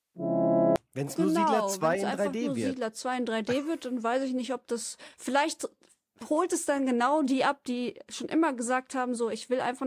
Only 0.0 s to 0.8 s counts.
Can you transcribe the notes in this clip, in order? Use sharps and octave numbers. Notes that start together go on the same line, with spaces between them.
C#3 F3 G#3 C4 E4